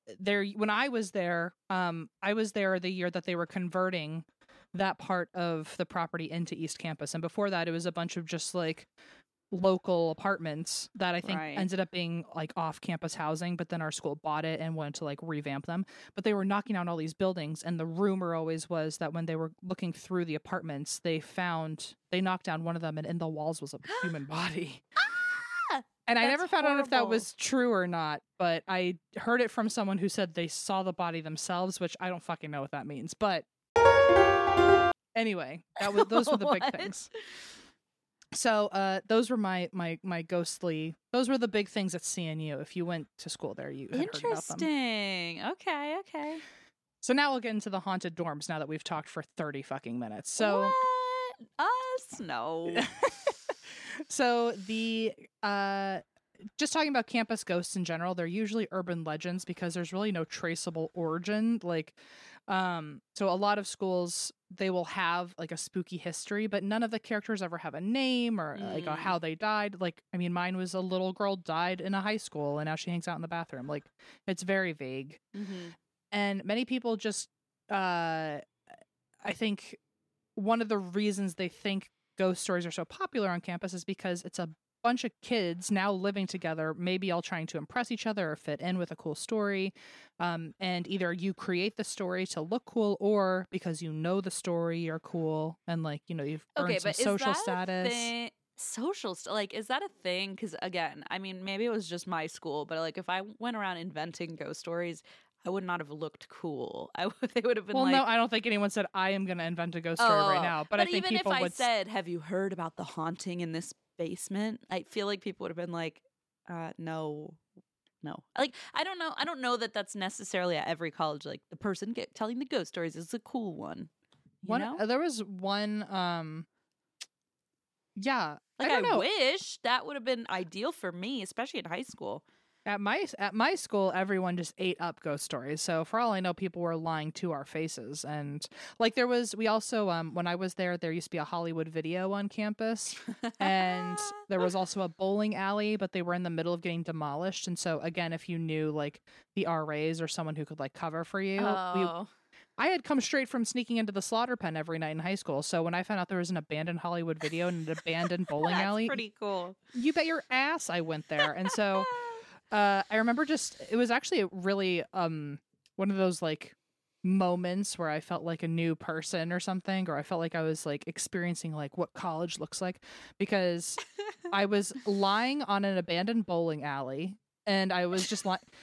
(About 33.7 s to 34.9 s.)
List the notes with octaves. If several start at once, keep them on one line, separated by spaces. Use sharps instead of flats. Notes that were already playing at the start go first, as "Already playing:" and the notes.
A#4
C#5
F4
G4
G4
F4
G4